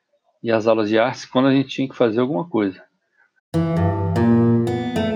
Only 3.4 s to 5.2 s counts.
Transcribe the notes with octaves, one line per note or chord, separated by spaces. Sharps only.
E3
G2
A#2
B3
A3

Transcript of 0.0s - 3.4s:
e as aulas de artes quando a gente tinha que fazer alguma coisa.